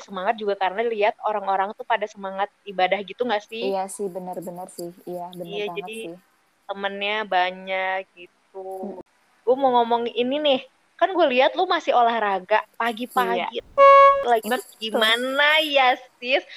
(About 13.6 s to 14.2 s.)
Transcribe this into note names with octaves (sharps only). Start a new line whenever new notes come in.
C#5